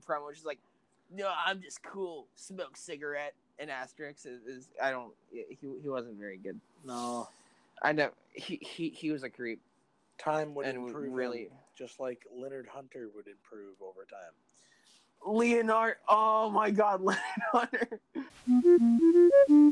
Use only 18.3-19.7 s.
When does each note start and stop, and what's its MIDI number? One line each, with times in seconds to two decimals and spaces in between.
18.47 18.59 59
18.64 18.76 65
18.79 19.00 58
19.00 19.10 64
19.13 19.30 65
19.31 19.42 73
19.48 19.68 62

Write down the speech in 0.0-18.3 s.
promo was just like no, I'm just cool. Smoke cigarette and asterisk is, is I don't he he wasn't very good. no I know he he, he was a creep time would and improve. really him, just like Leonard Hunter would improve over time. Leonard. Oh my God, Leonard. Hunter.